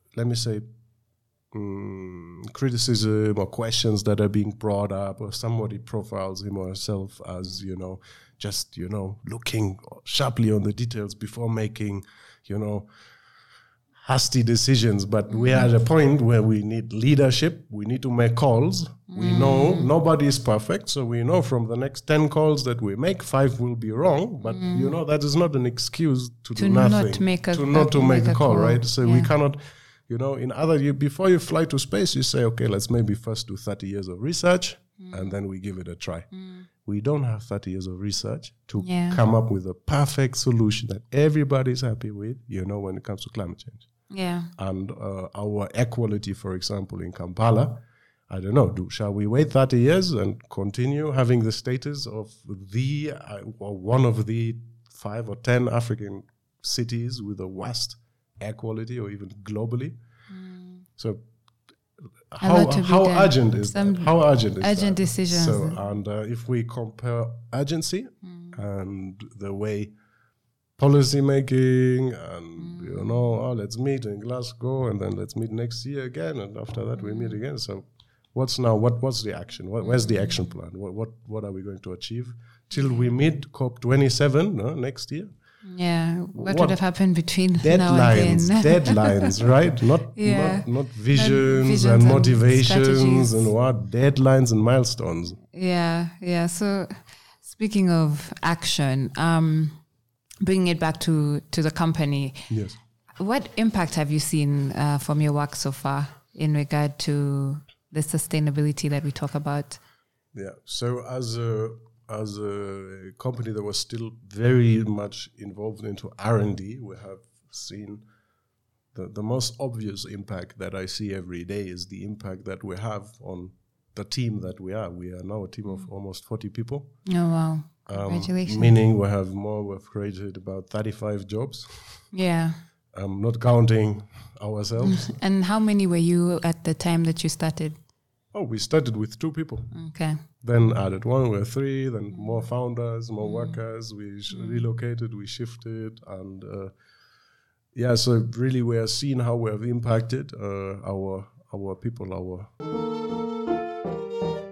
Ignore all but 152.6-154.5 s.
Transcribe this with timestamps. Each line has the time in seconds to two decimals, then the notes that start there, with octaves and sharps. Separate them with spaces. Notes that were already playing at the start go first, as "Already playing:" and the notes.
Already playing: D#3 A4
152.72 A#3
153.09 A#3
153.47 F4
153.84 G3 A#4 C5
154.09 A#4
154.22 G3
154.35 D5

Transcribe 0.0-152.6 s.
Let me say, mm, criticism or questions that are being brought up, or somebody profiles him or herself as you know, just you know, looking sharply on the details before making, you know, hasty decisions. But we are at a point where we need leadership. We need to make calls. We mm. know nobody is perfect, so we know from the next ten calls that we make, five will be wrong. But mm. you know that is not an excuse to, To do not nothing. make a- to not to uh, make, a call, call. right? So we cannot. You know, in other you before you fly to space, you say, okay, let's maybe first do thirty years of research, mm. and then we give it a try. We don't have thirty years of research to Yeah. come up with a perfect solution that everybody's happy with. You know, when it comes to climate change Yeah. and uh, our air quality, for example, in Kampala. I don't know. Do, shall we wait 30 years and continue having the status of the uh, or one of the five or 10 African cities with the worst air quality or even globally? So, how, how urgent is Some that? How urgent is urgent that? decisions. So, and uh, if we compare urgency and the way policy making and you know oh let's meet in glasgow and then let's meet next year again and after that we meet again so what's now what what's the action what, where's the action plan what, what what are we going to achieve till we meet cop 27 no, next year Yeah. What, What? would have happened between now deadlines and then? deadlines right not, Yeah. not not visions, visions and and motivations strategies. and what deadlines and milestones Yeah, yeah. So speaking of action, um, bringing it back to to the company, yes what impact have you seen uh, from your work so far in regard to the sustainability that we talk about? Yeah. So as a as a company that was still very much involved into R and D, we have seen the the most obvious impact that I see every day is the impact that we have on the team that we are. We are now a team of almost forty people. Oh wow! Um, Meaning we have more. We've created about thirty five jobs. yeah. I'm not counting ourselves. And how many were you at the time that you started? oh, we started with two people. Okay. then added one, we were three, then more founders, more workers. We sh- relocated, we shifted, and uh, yeah, so really we are seeing how we have impacted uh, our our people, our